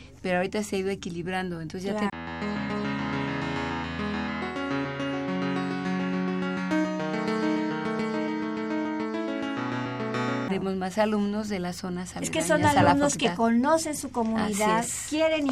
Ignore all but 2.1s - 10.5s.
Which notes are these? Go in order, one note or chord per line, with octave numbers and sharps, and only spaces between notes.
E2
E2
G#3
C#3
G#3
C#3
E2
C#3
E2
E2
E2
E2
E2
G#3
E2
E2
F#4
C#4
C#3
C#3
C#4
F#4
F#3
C#3
F#4
F#4
F#3
C#4
F#3
F#4
C#4
F#3
D#4
D#4
D#3
A3
A3
D#4
D#4
D#3
A3
A3
D#4
D#4
A3
A3
D#4
D#4
A3
E4
C#4
C#4
B2
B2
B2
A3
B2
C#4